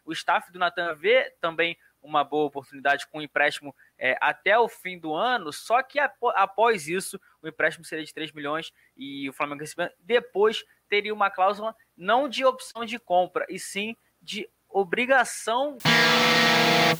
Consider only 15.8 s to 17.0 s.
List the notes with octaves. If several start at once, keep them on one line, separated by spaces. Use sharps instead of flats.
E3 A#3